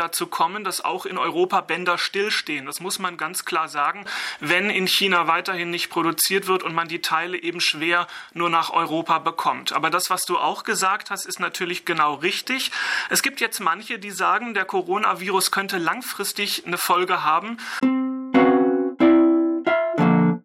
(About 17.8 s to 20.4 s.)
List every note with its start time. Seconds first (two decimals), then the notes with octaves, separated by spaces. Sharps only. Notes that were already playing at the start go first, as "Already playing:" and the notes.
17.83 C4
18.34 C4 C#4 F#4 B4 F5
19.00 C4 E4 D5
19.67 F4 E5
19.98 D3 F3 F#3 A#3